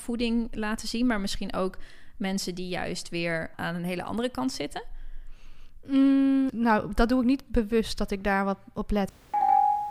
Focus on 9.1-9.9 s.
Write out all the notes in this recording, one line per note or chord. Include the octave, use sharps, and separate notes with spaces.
G#5
G5
G#5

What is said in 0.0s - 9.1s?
voeding laten zien, maar misschien ook mensen die juist weer aan een hele andere kant zitten. Mm, nou, dat doe ik niet bewust dat ik daar wat op let.